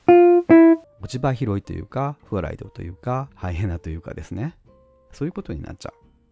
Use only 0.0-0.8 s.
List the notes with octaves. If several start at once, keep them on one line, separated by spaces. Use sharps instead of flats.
F4
E4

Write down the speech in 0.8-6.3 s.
落ち葉拾いというかフワライドというかハイエナというかですね。そういうことになっちゃう。